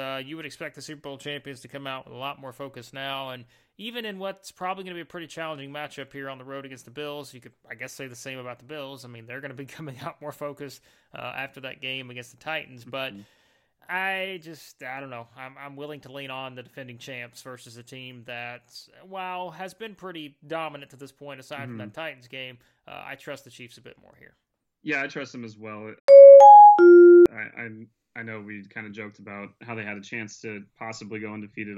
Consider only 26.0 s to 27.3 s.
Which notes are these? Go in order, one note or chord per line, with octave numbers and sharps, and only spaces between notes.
C#5
G#5
F4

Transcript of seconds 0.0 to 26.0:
Uh, you would expect the Super Bowl champions to come out with a lot more focus now, and even in what's probably going to be a pretty challenging matchup here on the road against the Bills, you could, I guess, say the same about the Bills. I mean, they're going to be coming out more focused uh, after that game against the Titans, but. I just I don't know. I'm I'm willing to lean on the defending champs versus a team that while has been pretty dominant to this point, aside from that Titans game, uh, I trust the Chiefs a bit more here. Yeah, I trust them as well.